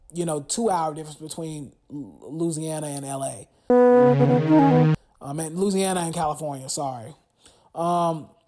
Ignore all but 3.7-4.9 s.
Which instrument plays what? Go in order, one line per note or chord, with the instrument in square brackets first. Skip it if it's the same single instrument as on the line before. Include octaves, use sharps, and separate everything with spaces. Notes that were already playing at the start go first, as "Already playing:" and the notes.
Already playing: [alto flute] B3
[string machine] C#3
[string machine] D#3 [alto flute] B3
[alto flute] B3
D#4
C#4
B3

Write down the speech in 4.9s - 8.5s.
I mean Louisiana and California, sorry. Um,